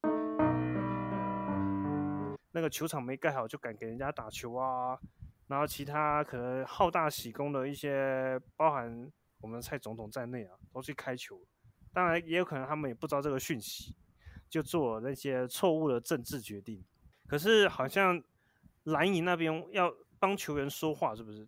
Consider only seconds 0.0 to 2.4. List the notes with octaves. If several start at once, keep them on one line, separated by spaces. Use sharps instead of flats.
A3 D#4
B1 D#4
G3
G3
G2 D4
D3
G#3